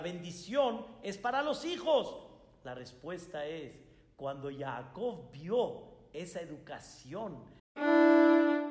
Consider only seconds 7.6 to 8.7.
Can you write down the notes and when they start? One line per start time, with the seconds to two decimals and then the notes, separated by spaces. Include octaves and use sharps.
7.79 D4 E4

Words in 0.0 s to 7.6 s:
bendición es para los hijos? La respuesta es, cuando Jacob vio esa educación,